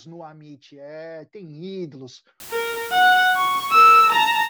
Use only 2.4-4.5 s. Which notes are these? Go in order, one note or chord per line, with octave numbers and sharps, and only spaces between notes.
A#4
F#5
C#6
A#4 E6
A5 A#5